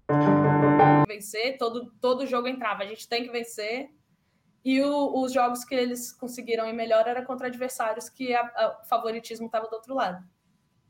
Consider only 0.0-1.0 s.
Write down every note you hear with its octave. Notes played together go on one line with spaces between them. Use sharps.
D3
G2
D3
D3
D3 G5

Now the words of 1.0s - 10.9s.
vencer, todo, todo jogo entrava, a gente tem que vencer. E o, os jogos que eles conseguiram ir melhor era contra adversários que o favoritismo estava do outro lado.